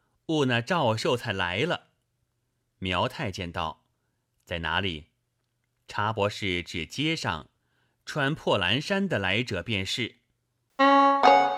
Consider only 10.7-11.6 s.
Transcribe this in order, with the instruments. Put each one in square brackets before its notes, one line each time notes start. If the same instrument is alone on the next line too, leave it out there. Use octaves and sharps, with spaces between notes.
[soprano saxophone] C#4
[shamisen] C#3 G#4 C#5 [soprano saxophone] F#5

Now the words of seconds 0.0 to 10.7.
：“误那赵秀才来了。”苗太监道：“在哪里？”查博士指街上，穿破蓝衫的来者便是。